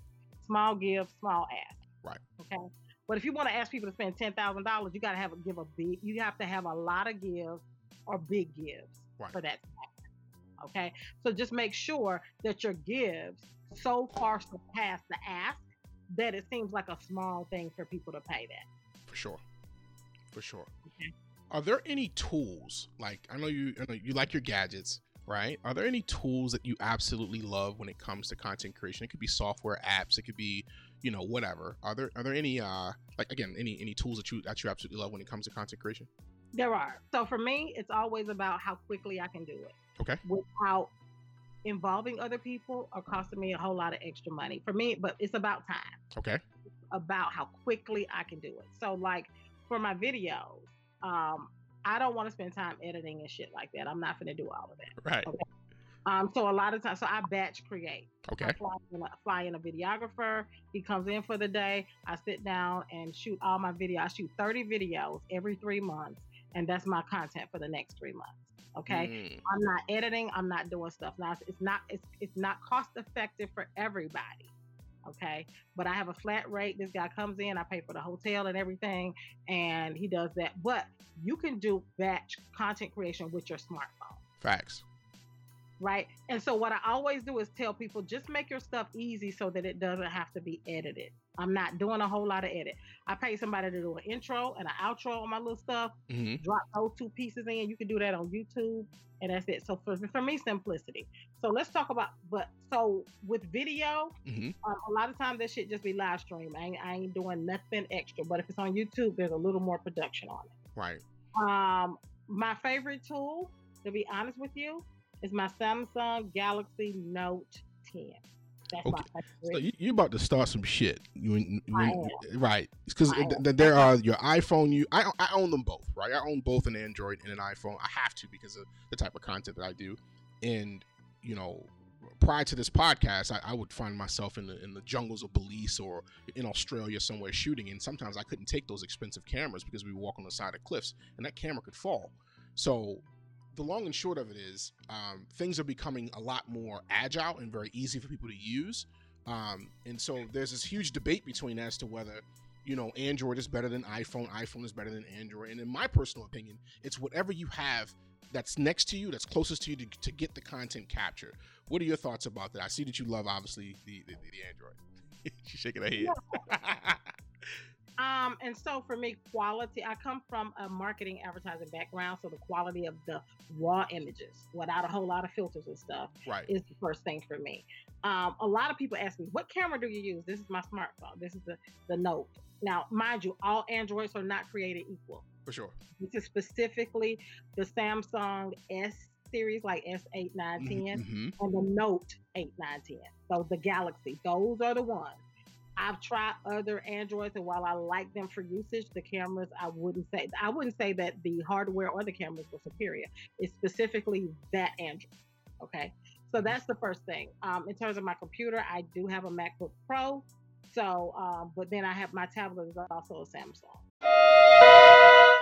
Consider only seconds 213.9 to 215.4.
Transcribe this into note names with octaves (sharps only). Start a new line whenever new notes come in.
D#5 F5
B4